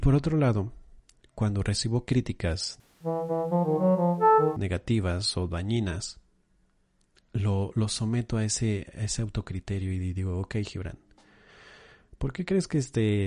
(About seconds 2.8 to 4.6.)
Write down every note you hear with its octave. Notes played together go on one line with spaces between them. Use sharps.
E3
E3
F3
D#3
F#3
F3
A4
D#3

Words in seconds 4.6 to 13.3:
negativas o dañinas, lo, lo someto a ese, ese autocriterio y digo, ok, Gibran, ¿por qué crees que esté